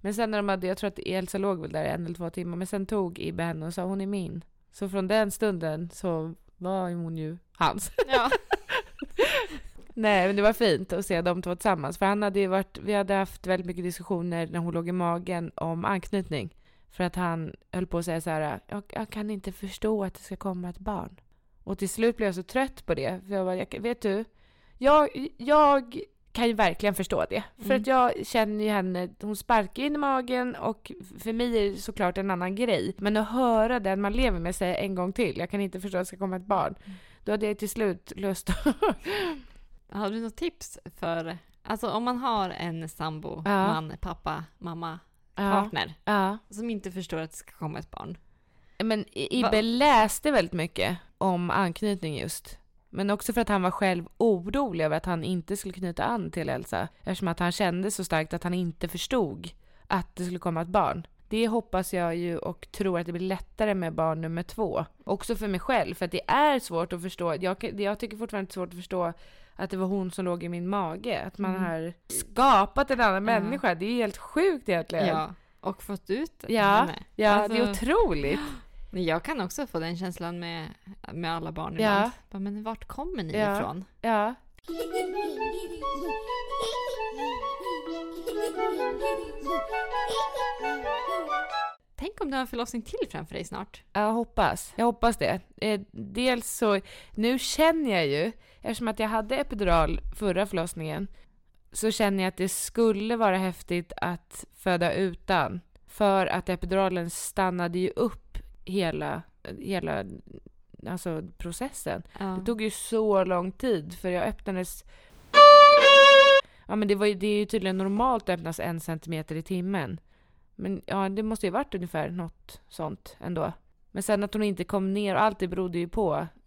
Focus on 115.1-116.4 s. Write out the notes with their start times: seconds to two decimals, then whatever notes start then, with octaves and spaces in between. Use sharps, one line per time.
115.34 D5
115.79 C#5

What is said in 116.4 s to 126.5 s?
ja men det, var ju, det är ju tydligen normalt att öppnas en centimeter i timmen. Men ja, det måste ju varit ungefär något sånt ändå. Men sen att hon inte kom ner, allt det berodde ju på